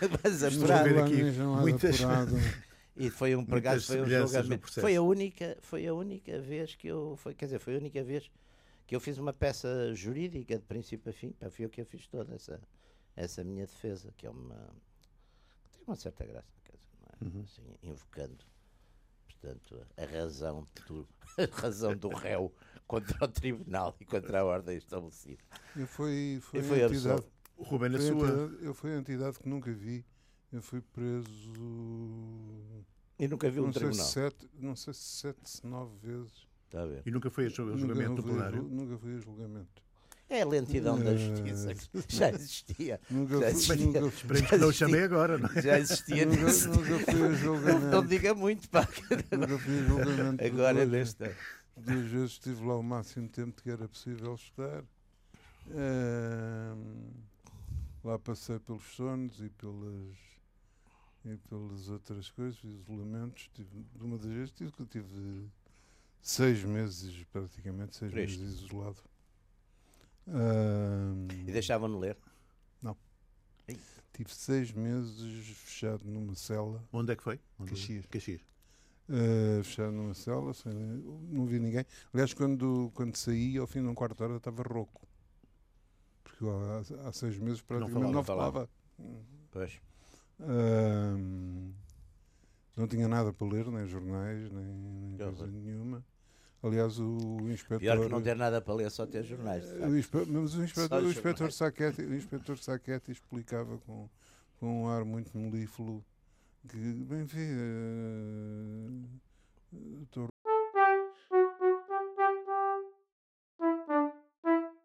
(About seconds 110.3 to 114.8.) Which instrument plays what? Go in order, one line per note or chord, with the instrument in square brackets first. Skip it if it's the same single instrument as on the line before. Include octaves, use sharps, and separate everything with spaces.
[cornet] A4
G4
F#4
F#4
G4
G4
G4
E4
D4
E4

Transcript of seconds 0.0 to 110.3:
mais apurado. Aqui muitas... apurado. E foi um, por foi um julgamento. Foi a única, foi a única vez que eu, foi, quer dizer, foi a única vez que eu fiz uma peça jurídica de princípio a fim, foi o que eu fiz toda essa essa minha defesa, que é uma. que tem uma certa graça, é? uhum. assim, invocando portanto, a razão, do, a razão do réu contra o tribunal e contra a ordem estabelecida. Eu fui, foi, foi a entidade, o Ruben, foi sua... Entidade, eu fui a entidade que nunca vi. Eu fui preso. E nunca vi um tribunal? Sete, não sei se sete, nove vezes. Está a ver. E nunca foi a julgamento do plenário? Nunca fui a julgamento. É a lentidão da justiça que já existia. Nunca, já existia. Nunca, que não chamei agora, não é? Já existia. nunca, nunca fui a julgamento. Não, diga muito, pá. Nunca fui a julgamento. Agora nesta. Duas vezes estive lá o máximo tempo que era possível estar. Lá passei pelos sonos e pelas e pelas outras coisas, isolamentos. Tive, de uma das vezes tive, tive seis meses, praticamente seis Triste. meses isolado. Uh, E deixavam-no ler? tive seis meses fechado numa cela, Onde é que foi? Onde... Caxias. Caxias. uh, fechado numa cela, sem, não vi ninguém. Aliás, quando, quando saí, ao fim de um quarto de hora, estava rouco. Porque há, há seis meses praticamente não falava, falava. Pois. Ahm, não tinha nada para ler, nem jornais, nem, nem coisa nenhuma. Aliás, o inspetor. Pior que não ter nada para ler, só ter jornais. o inspe- mas o inspetor, o inspetor. Sacchetti, o inspetor Sacchetti explicava com, com um ar muito melífluo que, bem vê, eh, Dr.